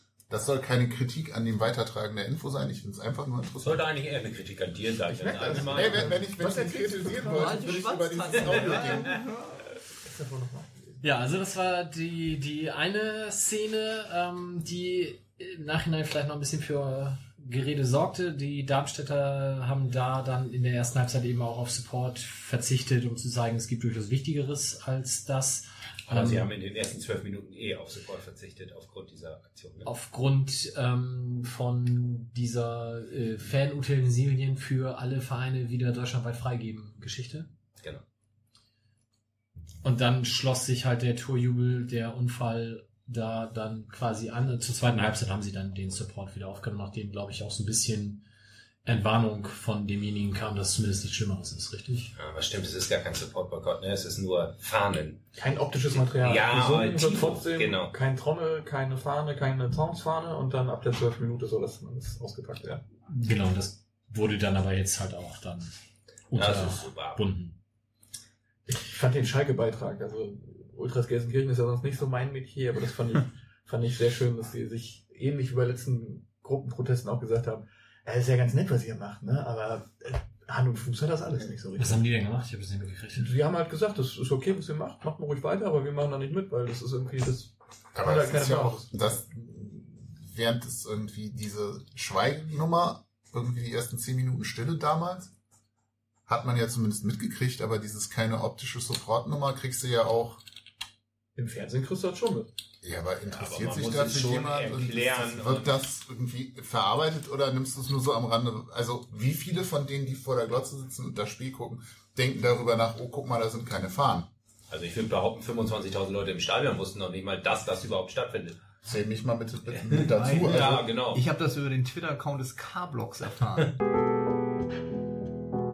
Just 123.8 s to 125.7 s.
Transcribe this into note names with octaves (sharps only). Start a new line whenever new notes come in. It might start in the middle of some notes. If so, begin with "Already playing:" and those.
Already playing: B2 G#3 B3 G4 G#4
B2 A4
G#3 B3 B4
E2
B2 G#3 B3
E2
B2 G#3 B3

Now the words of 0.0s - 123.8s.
Das soll keine Kritik an dem Weitertragen der Info sein. Ich finde es einfach nur interessant. Sollte eigentlich eher eine Kritik an dir sein. Ich merke das. Hey, wenn, wenn ich, wenn ich ihn kritisieren wollte, würde ich über dieses Audio gehen. Ja, also das war die, die eine Szene, ähm, die im Nachhinein vielleicht noch ein bisschen für Gerede sorgte. Die Darmstädter haben da dann in der ersten Halbzeit eben auch auf Support verzichtet, um zu zeigen, es gibt durchaus Wichtigeres als das. Aber sie Ähm, haben in den ersten zwölf Minuten eh auf Support verzichtet aufgrund dieser Aktion. Ne? aufgrund ähm, von dieser äh, Fanutensilien für alle Vereine wieder deutschlandweit freigeben Geschichte. Genau. Und dann schloss sich halt der Torjubel, der Unfall da dann quasi an. Zur zweiten Halbzeit haben sie dann den Support wieder aufgenommen, nachdem, glaube ich, auch so ein bisschen Entwarnung von demjenigen kam, dass zumindest nichts Schlimmeres ist, richtig? Ja, aber stimmt, es ist gar kein Support-Boykott, ne? es ist nur Fahnen. Kein optisches Material. Ja, aber trotzdem genau. kein Trommel, keine Fahne, keine Soundsfahne und dann ab der 12 Minute soll das alles ausgepackt werden. Genau, und das wurde dann aber jetzt halt auch dann super. unterbunden. Ich fand den Schalke-Beitrag, also Ultras Gelsenkirchen ist ja sonst nicht so mein Metier, aber das fand ich, fand ich sehr schön, dass die sich ähnlich wie bei letzten Gruppenprotesten auch gesagt haben, ja, ist ja ganz nett, was ihr macht, ne? aber äh, Hand und Fuß hat das alles nicht so Was richtig. haben die denn gemacht? Ich habe es nicht mitgekriegt. Sie haben halt gesagt, das ist okay, was ihr macht, macht mal ruhig weiter, aber wir machen da nicht mit, weil das ist irgendwie das. Aber hat das halt ist ja auch, dass während es irgendwie diese Schweigenummer, irgendwie die ersten zehn Minuten Stille damals, hat man ja zumindest mitgekriegt, aber dieses keine optische Support-Nummer kriegst du ja auch. Im Fernsehen kriegst du das schon mit. Ja, aber aber interessiert sich muss dafür es schon jemand? Und wird das irgendwie verarbeitet oder nimmst du es nur so am Rande? Also wie viele von denen, die vor der Glotze sitzen und das Spiel gucken, denken darüber nach, oh, guck mal, da sind keine Fahnen. Also ich würde behaupten, 25.000 Leute im Stadion wussten noch nicht mal, dass das überhaupt stattfindet. Zähl mich mal bitte, bitte mit dazu. Also, ja, genau. Ich habe das über den Twitter-Account des K-Blocks erfahren.